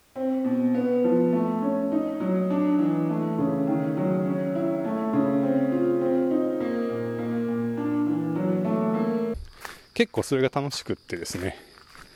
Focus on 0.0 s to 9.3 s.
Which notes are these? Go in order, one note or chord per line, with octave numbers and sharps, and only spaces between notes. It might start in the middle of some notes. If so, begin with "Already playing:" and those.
C4
B2
B3
F3
A3
C#4
D#4
F#3
D4
E3
A3
C#3
D#3
F#3
C#4
E4
A3
C#3
C4
F4
C4
D#4
A#3
A#2
A#3
A#2
D4
E3
F#3
A3
A#3